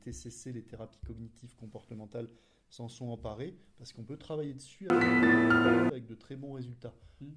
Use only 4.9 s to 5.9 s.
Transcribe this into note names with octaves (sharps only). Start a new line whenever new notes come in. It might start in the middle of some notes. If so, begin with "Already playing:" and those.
Already playing: A2 F3 B3 F4 E6 F6
B6
A2 A6
F6
F3 B3 F4